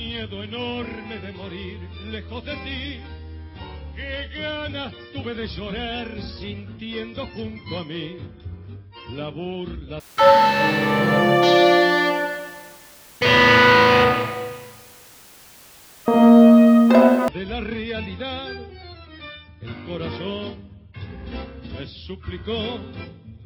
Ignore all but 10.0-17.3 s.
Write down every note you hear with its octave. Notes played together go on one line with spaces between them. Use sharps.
C#2 A4 C#5 A5 E6
D#3 D5
F3
D4
A2 B3
A#3 D#5
B3 C5 E5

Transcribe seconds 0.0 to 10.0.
miedo enorme de morir lejos de ti. Qué ganas tuve de llorar sintiendo junto a mí la burla